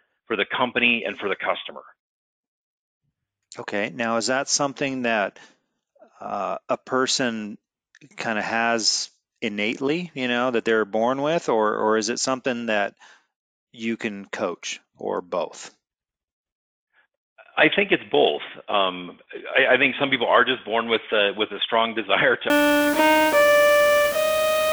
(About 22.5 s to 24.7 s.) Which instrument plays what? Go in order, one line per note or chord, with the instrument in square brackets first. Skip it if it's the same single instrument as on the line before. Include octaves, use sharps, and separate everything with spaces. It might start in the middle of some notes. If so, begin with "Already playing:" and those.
Already playing: [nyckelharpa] D4
D#4
D5
D#5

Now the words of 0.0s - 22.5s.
for the company and for the customer. Okay, now is that something that uh, a person kind of has innately, you know, that they're born with, or or is it something that you can coach, or both? I think it's both. Um, I, I, think some people are just born with uh, with a strong desire to